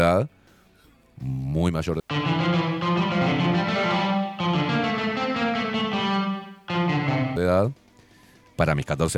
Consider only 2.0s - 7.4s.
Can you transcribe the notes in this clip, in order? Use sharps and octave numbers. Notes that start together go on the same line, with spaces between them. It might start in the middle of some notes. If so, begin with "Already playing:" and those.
D3
E3
F3
E3
F3
G3
F3
C3
D3
F3
G3
A3
G3
F3
G3
F3
D3
A#3
A3
A3
C4
A#3
A3
A3
G3
F3
D3
C3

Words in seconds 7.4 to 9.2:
de edad. Para mis 14